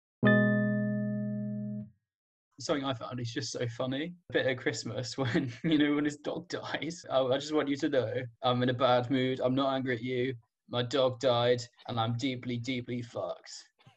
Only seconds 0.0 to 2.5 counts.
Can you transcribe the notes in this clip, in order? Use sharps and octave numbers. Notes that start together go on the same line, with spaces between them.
B2 G#3 D#5 A6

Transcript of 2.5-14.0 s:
Something I found he's just so funny. A bit at Christmas when you know when his dog dies. I, I just want you to know I'm in a bad mood. I'm not angry at you. My dog died, and I'm deeply, deeply fucked.